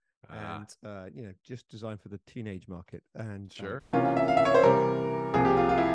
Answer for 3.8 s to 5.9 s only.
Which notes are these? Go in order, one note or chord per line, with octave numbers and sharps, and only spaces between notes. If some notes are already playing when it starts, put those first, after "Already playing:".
C3 E3 A#3 C#4 F4
F4
E5
F5
E5
C#5
C5
C3 E3 G3 A#4
C2 C3 F3 A#3 G#4
G4
F4
F4
E4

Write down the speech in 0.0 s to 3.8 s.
Ah. And uh, you know, just designed for the teenage market and sure.